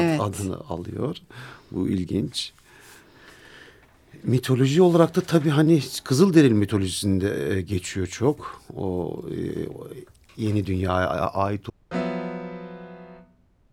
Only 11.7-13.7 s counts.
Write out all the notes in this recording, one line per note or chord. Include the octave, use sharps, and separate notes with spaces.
F3 F#3 B3 E5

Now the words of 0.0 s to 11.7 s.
evet. adını alıyor. Bu ilginç. Mitoloji olarak da tabii hani Kızılderili mitolojisinde e, geçiyor çok. O e, yeni dünyaya ait